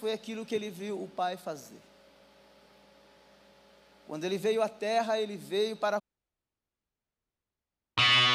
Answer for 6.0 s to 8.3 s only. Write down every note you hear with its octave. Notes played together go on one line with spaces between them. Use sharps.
B2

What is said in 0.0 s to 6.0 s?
foi aquilo que ele viu o Pai fazer. Quando ele veio à terra, ele veio para